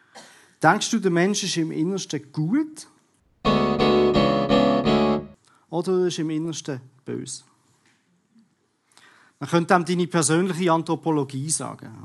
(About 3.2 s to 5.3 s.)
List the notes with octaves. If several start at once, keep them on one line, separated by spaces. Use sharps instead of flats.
D2 D3 G#3 B3 F#4
D2 D3 G#3 B3 F#4
C#2 C#3 E3 B3 D4
C#2 C#3 E3 B3 D4
D2 D3 G#3 C#4 E4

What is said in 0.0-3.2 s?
Denkst du, der Mensch ist im Innersten gut